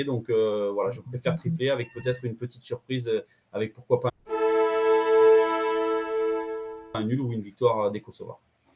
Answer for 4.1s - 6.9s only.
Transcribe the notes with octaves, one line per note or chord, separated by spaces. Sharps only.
E4 A4